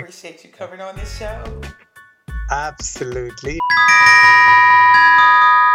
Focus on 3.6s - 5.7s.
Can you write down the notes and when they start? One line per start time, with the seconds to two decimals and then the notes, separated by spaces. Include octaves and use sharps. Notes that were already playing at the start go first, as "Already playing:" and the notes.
Already playing: B5
3.70 G#6 B6
3.77 D#6
3.88 A#6 D7
4.01 B5
4.06 A#6 D7
4.23 B5 A#6
4.48 B5
4.70 B5
4.94 B5 G#6
5.18 D#6
5.42 D#6